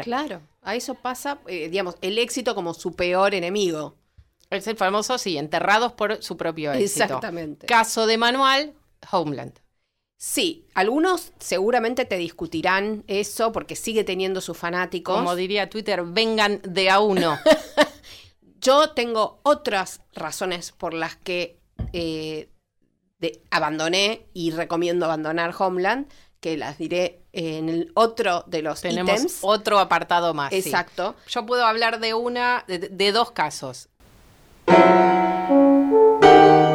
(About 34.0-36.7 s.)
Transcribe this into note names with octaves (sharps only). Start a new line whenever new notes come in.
F3 F#3 E4
C#4
A4
D#3 G4 F#5 G5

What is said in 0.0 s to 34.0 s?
Claro. A eso pasa, eh, digamos, el éxito como su peor enemigo. Es el famoso, sí, enterrados por su propio éxito. Exactamente. Caso de manual, Homeland. Sí, algunos seguramente te discutirán eso porque sigue teniendo sus fanáticos. Como diría Twitter, vengan de a uno. Yo tengo otras razones por las que eh, de- abandoné y recomiendo abandonar Homeland, que las diré en el otro de los Tenemos ítems. otro apartado más. sí. Exacto. Yo puedo hablar de una, de, de dos casos.